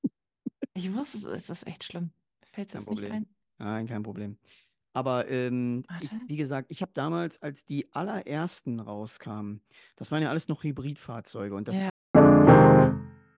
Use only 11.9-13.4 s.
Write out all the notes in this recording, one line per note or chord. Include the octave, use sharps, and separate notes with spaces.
F2 D3 G#3 D4
F2 C3 D#3 G#3 C4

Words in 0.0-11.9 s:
Ich wusste es, es ist echt schlimm. Mir fällt es nicht ein. Nein, kein Problem. Aber ähm, ich, wie gesagt, ich habe damals, als die allerersten rauskamen, das waren ja alles noch Hybridfahrzeuge und das Ja.